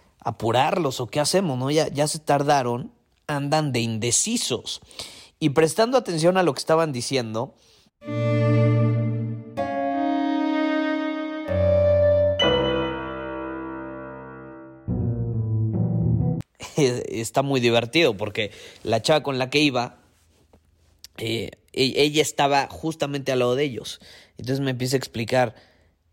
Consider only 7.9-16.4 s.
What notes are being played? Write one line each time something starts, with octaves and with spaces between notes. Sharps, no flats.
A#2 A3 D4
C#4 F5
D#4
F#2 D5
C2 B4 B6 F#7
B1 F2 B2 F#3
A#2
A2
A#2 E3 F#3 G3
E2 A#2
C3 E3 A#3 B3